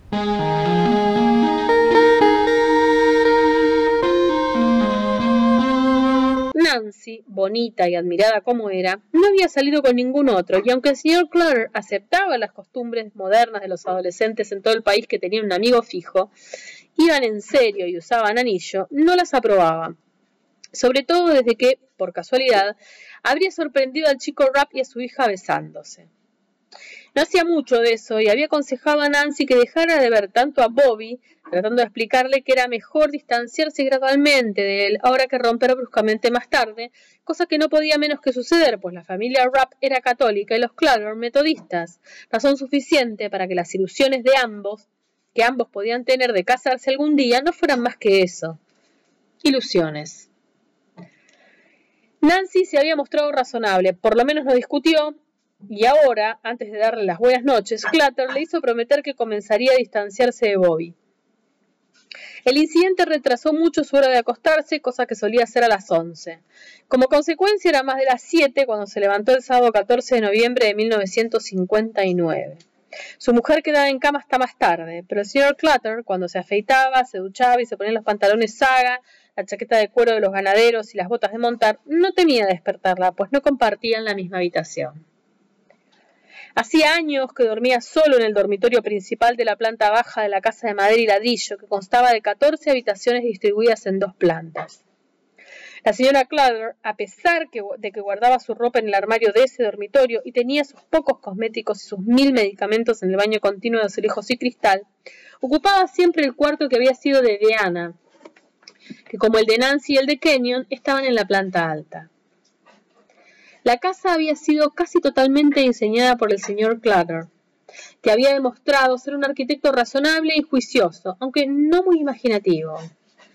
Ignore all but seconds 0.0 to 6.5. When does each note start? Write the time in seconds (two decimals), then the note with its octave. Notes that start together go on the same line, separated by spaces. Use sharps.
0.13 G#3 G#4
0.39 D#3
0.65 F3
0.85 A#3
0.91 G#3
1.17 A#3
1.43 D#4
1.69 A#4
1.91 F4
1.95 D#4 A#4
2.21 D#4 G#4
2.47 A#4
3.25 A#4
4.02 F4 C5
4.29 D#4
4.55 A#3
4.81 G#3
5.20 A#3
5.59 C4
6.37 C5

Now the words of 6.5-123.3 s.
Nancy, bonita y admirada como era, no había salido con ningún otro, y aunque el señor Clutter aceptaba las costumbres modernas de los adolescentes en todo el país que tenían un amigo fijo, iban en serio y usaban anillo, no las aprobaba. Sobre todo desde que, por casualidad, habría sorprendido al chico Rap y a su hija besándose. No hacía mucho de eso y había aconsejado a Nancy que dejara de ver tanto a Bobby, tratando de explicarle que era mejor distanciarse gradualmente de él ahora que romper bruscamente más tarde, cosa que no podía menos que suceder, pues la familia Rapp era católica y los Clutter metodistas, razón suficiente para que las ilusiones de ambos, que ambos podían tener de casarse algún día, no fueran más que eso. Ilusiones. Nancy se había mostrado razonable, por lo menos no discutió, y ahora, antes de darle las buenas noches, Clutter le hizo prometer que comenzaría a distanciarse de Bobby. El incidente retrasó mucho su hora de acostarse, cosa que solía hacer a las 11. Como consecuencia era más de las 7 cuando se levantó el sábado 14 de noviembre de 1959. Su mujer quedaba en cama hasta más tarde, pero el señor Clutter, cuando se afeitaba, se duchaba y se ponía los pantalones saga, la chaqueta de cuero de los ganaderos y las botas de montar, no temía despertarla, pues no compartían la misma habitación. Hacía años que dormía solo en el dormitorio principal de la planta baja de la casa de madera y ladrillo, que constaba de 14 habitaciones distribuidas en dos plantas. La señora Clutter, a pesar de que guardaba su ropa en el armario de ese dormitorio y tenía sus pocos cosméticos y sus mil medicamentos en el baño continuo de azulejos y cristal, ocupaba siempre el cuarto que había sido de Diana, que como el de Nancy y el de Kenyon estaban en la planta alta. La casa había sido casi totalmente diseñada por el señor Clutter, que había demostrado ser un arquitecto razonable y juicioso, aunque no muy imaginativo.